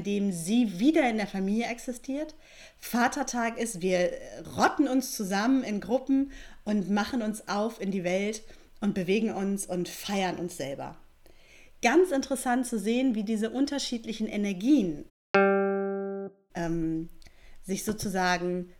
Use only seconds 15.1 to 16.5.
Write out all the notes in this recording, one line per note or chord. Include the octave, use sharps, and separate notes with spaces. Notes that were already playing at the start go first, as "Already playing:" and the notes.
G3